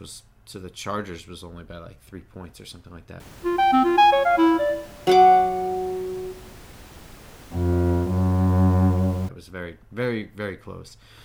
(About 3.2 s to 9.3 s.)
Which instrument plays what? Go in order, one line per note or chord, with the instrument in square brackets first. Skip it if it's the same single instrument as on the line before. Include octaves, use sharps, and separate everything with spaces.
[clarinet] F4
G5
C4
F4
G#5
C#5
F5
E4
D5
[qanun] F#3 F#5 D6
[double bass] F2
F#2